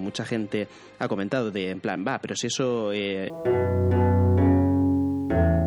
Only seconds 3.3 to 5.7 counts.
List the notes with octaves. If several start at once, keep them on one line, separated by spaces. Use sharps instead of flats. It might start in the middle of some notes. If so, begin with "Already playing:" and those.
Already playing: E3
F#2 B2
B2
C#3
E2 A2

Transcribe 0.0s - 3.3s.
mucha gente ha comentado, de en plan, va, pero si eso eh,